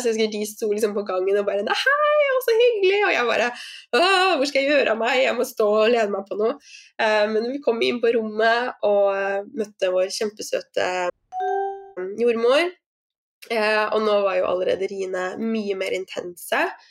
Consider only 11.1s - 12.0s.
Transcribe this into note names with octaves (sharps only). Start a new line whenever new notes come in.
F#5
G4
G5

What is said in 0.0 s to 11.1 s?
Så jeg husker de sto liksom på gangen og bare 'Hei, så hyggelig!' Og jeg bare 'Hvor skal jeg gjøre av meg? Jeg må stå og lene meg på noe.' Uh, men vi kom inn på rommet og uh, møtte vår kjempesøte